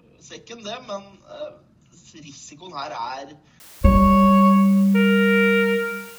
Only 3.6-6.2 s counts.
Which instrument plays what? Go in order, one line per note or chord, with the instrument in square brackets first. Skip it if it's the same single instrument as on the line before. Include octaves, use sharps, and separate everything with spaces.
[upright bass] G3 [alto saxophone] C#5
[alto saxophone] A#4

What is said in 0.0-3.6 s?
sekken, det, men uh, risikoen her er